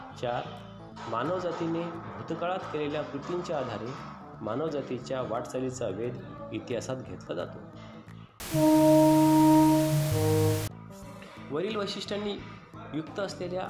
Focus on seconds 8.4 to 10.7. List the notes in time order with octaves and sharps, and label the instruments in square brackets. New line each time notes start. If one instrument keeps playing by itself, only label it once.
[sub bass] D3 [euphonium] D#4
[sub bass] G#2 [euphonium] D#3